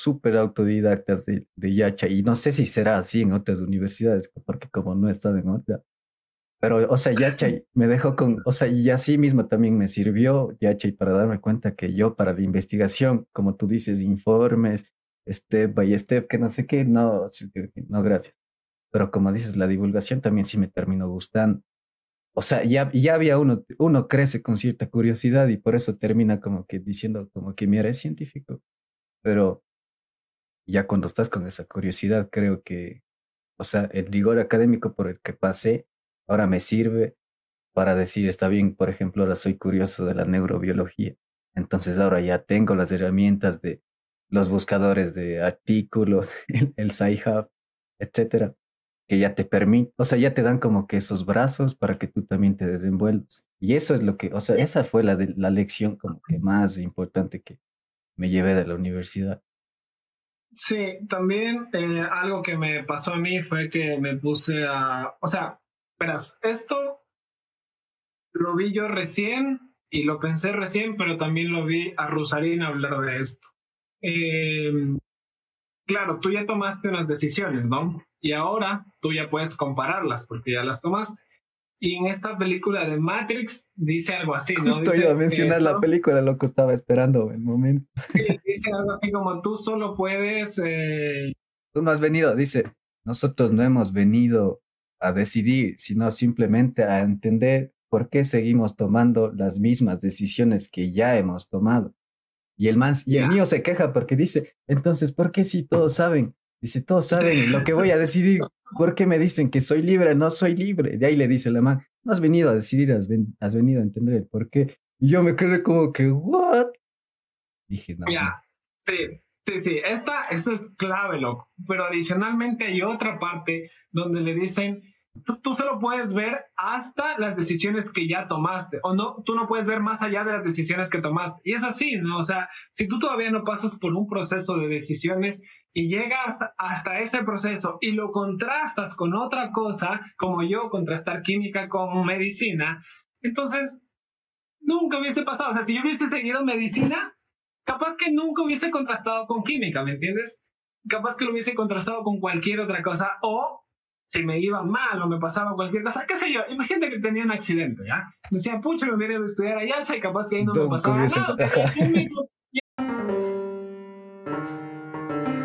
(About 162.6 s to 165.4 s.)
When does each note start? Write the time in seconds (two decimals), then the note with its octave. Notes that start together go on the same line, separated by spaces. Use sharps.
162.78 C4
162.88 A#3
162.98 G#3
163.09 G3
164.26 D3
164.32 D#3
164.94 D#3
165.09 D3
165.26 C4